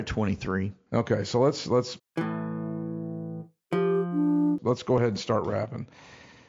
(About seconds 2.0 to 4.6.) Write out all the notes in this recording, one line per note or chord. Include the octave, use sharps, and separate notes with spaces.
A2 E3
F3 G4
D4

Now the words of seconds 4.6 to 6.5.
let's go ahead and start wrapping.